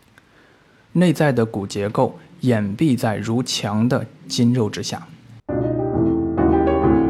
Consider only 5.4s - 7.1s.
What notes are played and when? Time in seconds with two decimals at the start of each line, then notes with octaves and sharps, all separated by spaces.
5.49 C#2 B2 G#3 D4
5.63 D#4
5.79 G4
5.93 E2 C3 E3 A3
6.38 D#2 C#3 E3 G#3 F#4
6.53 G4
6.67 C#5
6.82 D2 C3 E3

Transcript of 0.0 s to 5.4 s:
内在的骨结构掩蔽在如强的筋肉之下。